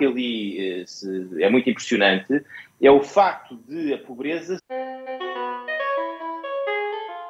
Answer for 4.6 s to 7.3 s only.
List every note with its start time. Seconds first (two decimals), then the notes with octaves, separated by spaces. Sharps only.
4.70 C4
5.06 C4
5.20 F#4
5.35 B3
5.68 D#5
5.80 C#5
5.97 E4
6.20 E4
6.44 C#5
6.67 G#4
6.92 A4
7.08 F4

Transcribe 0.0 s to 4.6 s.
que ali uh, se, é muito impressionante é o facto de a pobreza